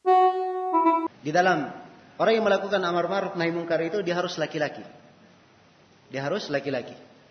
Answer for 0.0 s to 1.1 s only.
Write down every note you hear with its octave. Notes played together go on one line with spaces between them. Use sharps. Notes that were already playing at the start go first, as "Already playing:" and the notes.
F#4
E4
E4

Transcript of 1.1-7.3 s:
di dalam orang yang melakukan amar ma'ruf nahi mungkar itu dia harus laki-laki. Dia harus laki-laki.